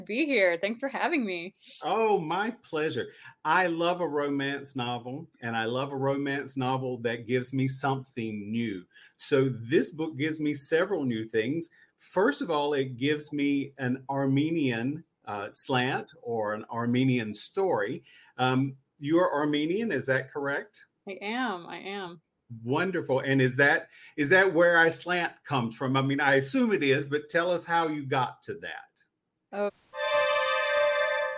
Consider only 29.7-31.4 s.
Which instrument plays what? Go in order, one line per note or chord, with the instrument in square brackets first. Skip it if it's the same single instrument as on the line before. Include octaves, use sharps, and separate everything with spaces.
[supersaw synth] C5 D5 D#5 A5 A6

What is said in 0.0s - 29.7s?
be here. Thanks for having me. Oh, my pleasure. I love a romance novel, and I love a romance novel that gives me something new. So, this book gives me several new things. First of all, it gives me an Armenian uh, slant or an Armenian story. Um, you are Armenian, is that correct? I am. I am. Wonderful. And is that is that where I slant comes from? I mean, I assume it is, but tell us how you got to that. Oh,